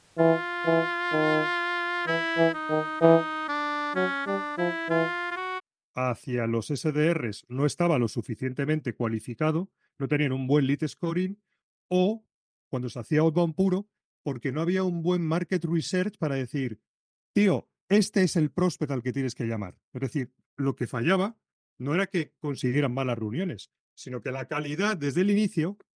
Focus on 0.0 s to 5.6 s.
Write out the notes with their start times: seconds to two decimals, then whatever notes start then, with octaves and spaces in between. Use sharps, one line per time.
0.18 E3 F4
0.65 E3
1.12 D#3
2.07 E3 E4
2.37 E3
2.54 D#4
2.70 D#3
3.01 E3 D#4
3.48 D4
3.95 F#3 C#4
4.27 G3 D4
4.58 F3 E4
4.89 E3 F4
5.31 F4
5.37 F#4